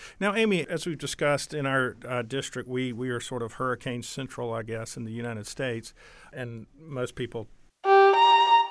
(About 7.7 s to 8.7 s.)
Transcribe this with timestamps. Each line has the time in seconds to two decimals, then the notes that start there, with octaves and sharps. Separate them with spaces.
7.86 G4
8.16 A#5